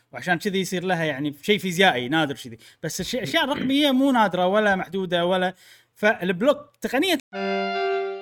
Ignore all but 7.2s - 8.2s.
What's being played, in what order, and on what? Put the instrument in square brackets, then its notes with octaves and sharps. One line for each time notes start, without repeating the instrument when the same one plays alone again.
[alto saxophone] G3 [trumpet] F5
[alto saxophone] G4